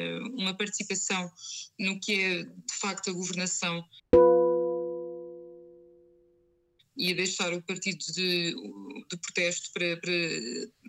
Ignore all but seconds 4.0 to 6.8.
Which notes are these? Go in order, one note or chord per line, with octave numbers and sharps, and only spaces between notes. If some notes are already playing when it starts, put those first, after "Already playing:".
F4 B4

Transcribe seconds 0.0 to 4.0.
uma participação no que é de facto a governação